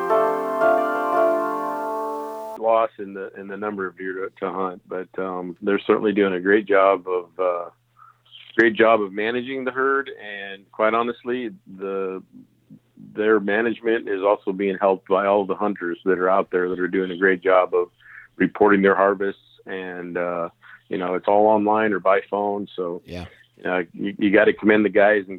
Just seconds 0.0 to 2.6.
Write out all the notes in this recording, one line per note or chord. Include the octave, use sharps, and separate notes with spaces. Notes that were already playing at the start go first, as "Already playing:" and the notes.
Already playing: F3 C4 G4 C5
A3 D4 F4 A4
C5
A3 D4 F4 F5
D5
C5
A3 D4 F4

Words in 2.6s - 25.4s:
loss in the in the number of deer to, to hunt, but um, they're certainly doing a great job of uh, great job of managing the herd. And quite honestly, the their management is also being helped by all the hunters that are out there that are doing a great job of reporting their harvests. And uh, you know, it's all online or by phone. So yeah. Uh, you, you got to commend the guys and